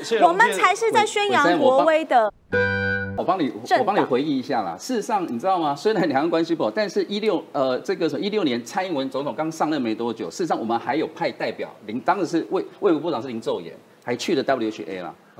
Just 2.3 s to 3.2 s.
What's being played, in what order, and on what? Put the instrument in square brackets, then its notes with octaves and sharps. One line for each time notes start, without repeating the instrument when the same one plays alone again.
[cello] G2 [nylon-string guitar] B4 [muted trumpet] G5 [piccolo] F#6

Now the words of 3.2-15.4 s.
我帮你，我帮你回忆一下啦。事实上，你知道吗？虽然两岸关系不好，但是一六呃，这个一六年蔡英文总统刚上任没多久，事实上我们还有派代表，林当时是卫卫务部长是林奏言。还去了 WHA 啦，